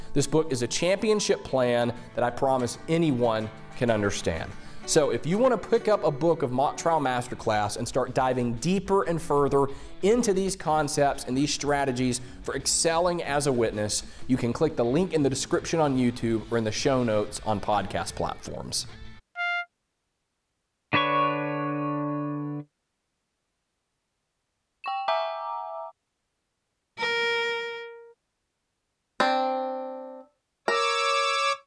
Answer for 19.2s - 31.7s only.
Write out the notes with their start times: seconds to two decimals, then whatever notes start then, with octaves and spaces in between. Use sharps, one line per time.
19.37 F5
20.93 D3 D4 B4 C#5 C#6
24.84 G5 C#6 E7
25.08 E5 F#5 G#5 A#5 D6 E6
26.98 A#4
29.20 C4 D4
30.68 A#4 C#5 D6 E6